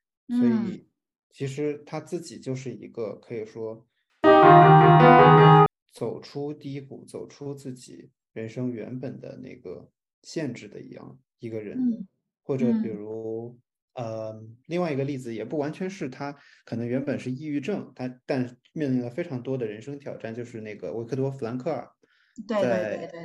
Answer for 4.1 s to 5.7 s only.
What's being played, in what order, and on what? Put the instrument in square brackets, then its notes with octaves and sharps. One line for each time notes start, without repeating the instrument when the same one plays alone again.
[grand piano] D#4 [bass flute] G4
[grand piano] D#3 [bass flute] F4
[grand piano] D#3 [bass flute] G4
[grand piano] D#3 [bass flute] F4
[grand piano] B3 [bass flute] F4
[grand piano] D#3 [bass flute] G#4
[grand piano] D#3 [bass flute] G#4